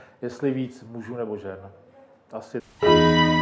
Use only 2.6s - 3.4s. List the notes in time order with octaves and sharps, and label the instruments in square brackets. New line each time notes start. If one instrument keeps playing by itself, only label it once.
[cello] E2 D#4 [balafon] F4 G#4 [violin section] B5